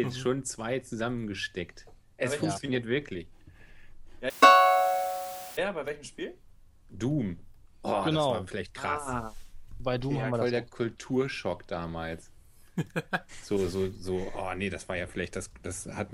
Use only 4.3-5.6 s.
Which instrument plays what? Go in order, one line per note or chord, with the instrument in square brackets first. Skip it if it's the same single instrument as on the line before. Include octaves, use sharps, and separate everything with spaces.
[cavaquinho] C#5 E5 F#5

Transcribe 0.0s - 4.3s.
nee, schon zwei zusammengesteckt. Es Aber ja. funktioniert wirklich. Ja,